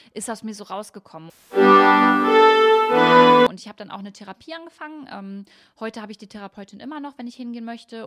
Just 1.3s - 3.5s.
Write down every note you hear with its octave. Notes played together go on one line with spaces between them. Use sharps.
G3 B3 D4 G4
A4
E3 B3 D4 B4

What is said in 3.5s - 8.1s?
Und ich habe dann auch eine Therapie angefangen. Ähm, heute habe ich die Therapeutin immer noch, wenn ich hingehen möchte.